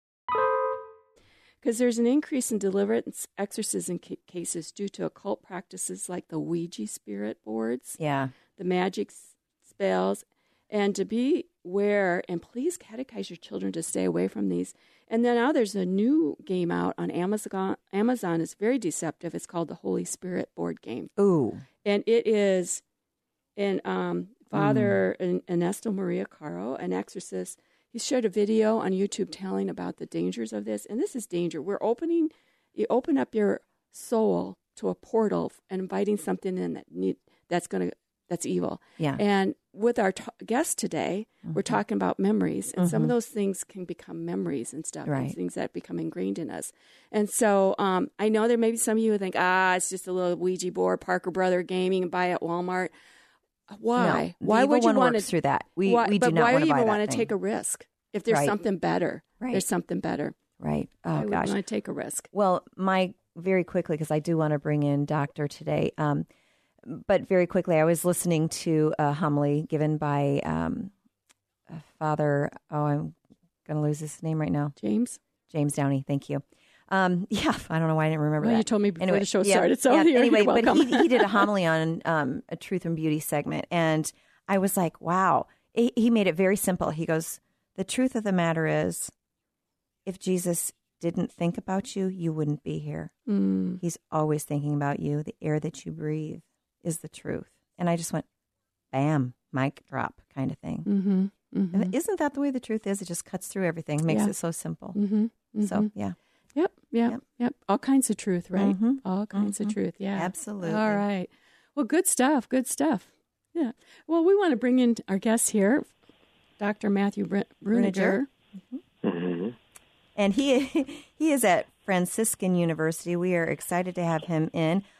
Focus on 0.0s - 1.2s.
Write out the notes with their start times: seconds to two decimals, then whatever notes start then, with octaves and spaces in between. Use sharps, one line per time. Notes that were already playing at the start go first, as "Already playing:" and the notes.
0.29 B5
0.32 D#6
0.35 A4
0.38 C5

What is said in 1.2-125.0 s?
because there's an increase in deliverance exorcism ca- cases due to occult practices like the Ouija spirit boards, yeah, the magic s- spells, and to be aware and please catechize your children to stay away from these. And then now there's a new game out on Amazon. Amazon is very deceptive. It's called the Holy Spirit board game. Ooh, and it is, and um, Father mm. Ernesto Maria Caro, an exorcist, he shared a video on YouTube telling about the dangers of this. And this is danger. We're opening, you open up your soul to a portal and inviting something in that need, that's going to that's evil. Yeah. And with our t- guest today, mm-hmm. we're talking about memories, and mm-hmm. some of mm-hmm. those things can become memories and stuff, right. and things that become ingrained in us. And so um, I know there may be some of you who think, ah, it's just a little Ouija board, Parker Brother Gaming, and buy at Walmart. Why? No, why would you want to through that? We why, we do but not why to you even want to take a risk if there's right. something better? Right. There's something better. Right. Oh gosh, I gosh. want to take a risk. Well, my very quickly because I do want to bring in Doctor today. Um, but very quickly, I was listening to a homily given by um, Father. Oh, I'm going to lose his name right now. James. James Downey. Thank you. Um, yeah, I don't know why I didn't remember Well, that. you told me before Anyway, the show yeah, started, so yeah, you're- anyway, you're but he, he did a homily on um, a truth and beauty segment, and I was like, wow. He, he made it very simple. He goes, the truth of the matter is, if Jesus didn't think about you, you wouldn't be here. Mm. He's always thinking about you. The air that you breathe is the truth. And I just went, bam, mic drop kind of thing. Mm-hmm. Mm-hmm. And isn't that the way the truth is? It just cuts through everything, makes Yeah. it so simple. Mm-hmm. So, yeah. Yep, yep, Yep. yep. All kinds of truth, right? Mhm. All kinds of truth. Yeah. Absolutely. All right. Well, good stuff. Good stuff. Yeah. Well, we want to bring in our guest here, Dr. Matthew Br- Brueninger. hmm And he he is at Franciscan University. We are excited to have him in.